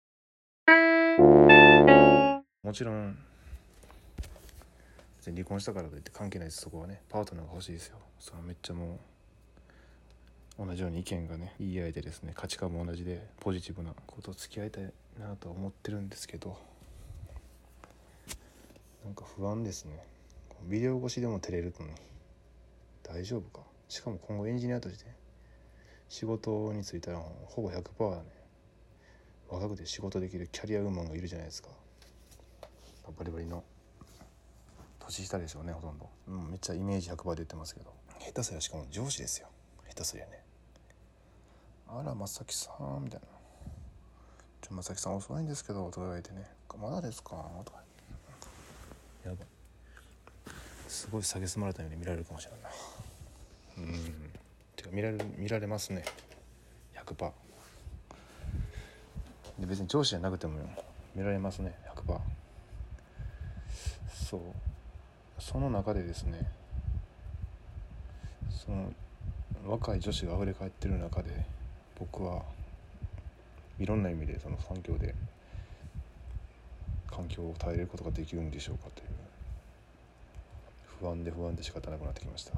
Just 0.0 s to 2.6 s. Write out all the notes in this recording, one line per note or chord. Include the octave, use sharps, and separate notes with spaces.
E4
D2 F4
A5
C#4